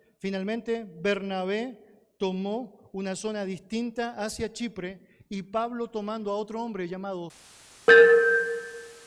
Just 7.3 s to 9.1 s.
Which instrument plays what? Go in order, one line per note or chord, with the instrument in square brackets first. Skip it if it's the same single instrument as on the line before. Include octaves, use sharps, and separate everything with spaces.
[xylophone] A#4 G6 A6